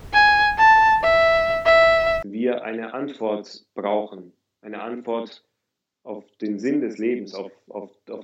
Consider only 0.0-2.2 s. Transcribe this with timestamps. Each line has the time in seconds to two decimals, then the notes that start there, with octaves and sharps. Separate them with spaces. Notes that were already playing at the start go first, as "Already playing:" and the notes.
0.14 G#5
0.59 A5
1.03 E5
1.66 E5